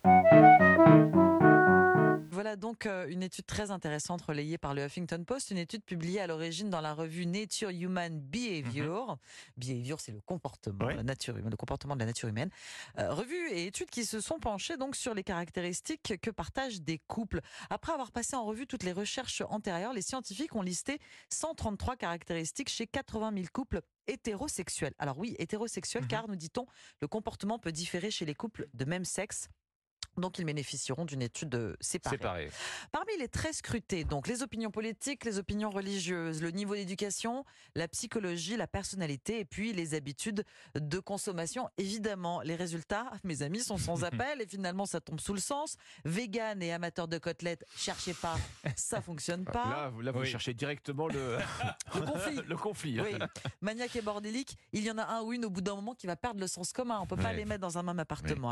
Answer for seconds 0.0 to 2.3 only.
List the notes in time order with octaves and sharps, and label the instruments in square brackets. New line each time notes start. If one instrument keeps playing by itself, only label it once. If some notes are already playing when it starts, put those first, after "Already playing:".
[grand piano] F#2 [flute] F#5
[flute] E5
[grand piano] D#3 A3 D#4
[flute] F#5
[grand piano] F#2 [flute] D#5
[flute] E4
[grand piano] D#3 A3 D#4
[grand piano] F#2 [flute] E4
[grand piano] D#3 A3 D#4 [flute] F#4
[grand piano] F#2
D#3 A3 D#4